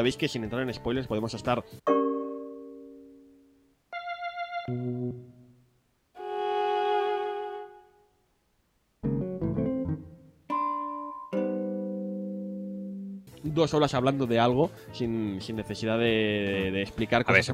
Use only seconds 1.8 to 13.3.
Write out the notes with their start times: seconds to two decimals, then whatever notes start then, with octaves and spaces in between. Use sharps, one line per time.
1.87 C#4 G4 A#4 D5 C#6
3.93 F5
4.68 B2
6.21 F#4 G#4
9.03 G#1 G#2 C#3 A#3
9.21 F#3
9.42 C#2 A2 E3
9.54 C2 E3 A3 C4
9.66 C4
9.85 F2 D#3
10.50 D4 B5 C6
11.33 G3 B3 D#4 C5